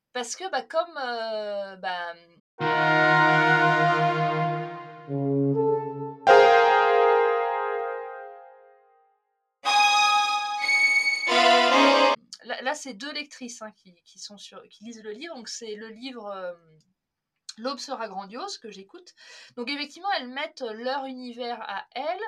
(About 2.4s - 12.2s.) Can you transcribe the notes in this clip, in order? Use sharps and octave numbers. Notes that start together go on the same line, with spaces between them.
D#3 F4 A#4 F#5
C#3
A4
G#4 A#4 C5 F5 G5
G#5 D#6
C#7
B3 F4 E5 F5 B5 A6
C#4 D#4 G#4 C5 D5